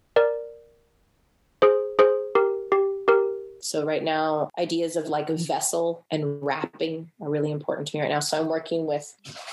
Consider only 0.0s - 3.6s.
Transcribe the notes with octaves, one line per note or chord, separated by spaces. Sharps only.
A#4 D5
G#4 C5
G#4 C5
G4 A#4
G4
G4 A#4